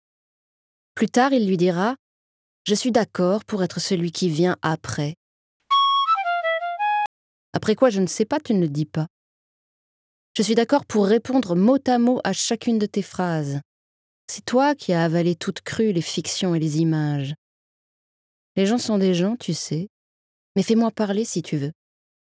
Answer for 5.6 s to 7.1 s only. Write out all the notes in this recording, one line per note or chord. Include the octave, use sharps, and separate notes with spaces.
C#6
E6
G5
F5
E5
F5
G#5